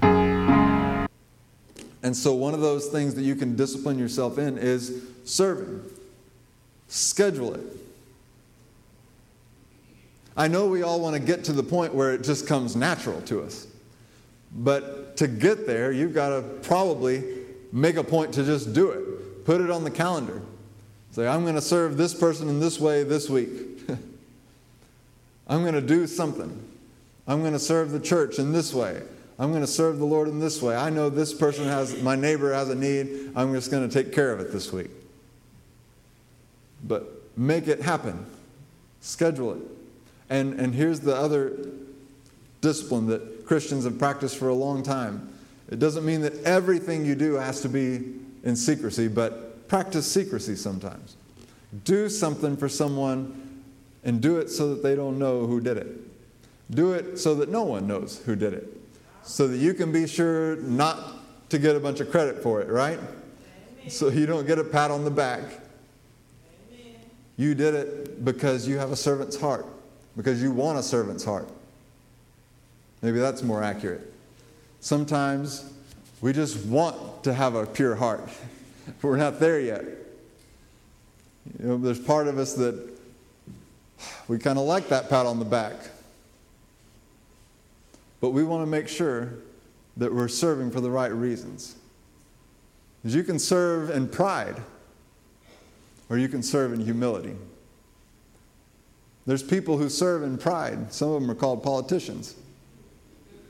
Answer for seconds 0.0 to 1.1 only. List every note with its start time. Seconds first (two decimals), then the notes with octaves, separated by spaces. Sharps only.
0.02 F#2 G#4
0.48 C#3 G#3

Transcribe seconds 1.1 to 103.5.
And so, one of those things that you can discipline yourself in is serving. Schedule it. I know we all want to get to the point where it just comes natural to us. But to get there, you've got to probably make a point to just do it. Put it on the calendar. Say, I'm going to serve this person in this way this week. I'm going to do something. I'm going to serve the church in this way. I'm going to serve the Lord in this way. I know this person has, my neighbor has a need. I'm just going to take care of it this week. But make it happen. Schedule it. And, and here's the other discipline that Christians have practiced for a long time. It doesn't mean that everything you do has to be in secrecy, but practice secrecy sometimes. Do something for someone and do it so that they don't know who did it. Do it so that no one knows who did it. So that you can be sure not to get a bunch of credit for it, right? Amen. So you don't get a pat on the back. Amen. You did it because you have a servant's heart, because you want a servant's heart. Maybe that's more accurate. Sometimes we just want to have a pure heart. We're not there yet. You know, there's part of us that we kind of like that pat on the back. But we want to make sure that we're serving for the right reasons. Because you can serve in pride, or you can serve in humility. There's people who serve in pride. Some of them are called politicians.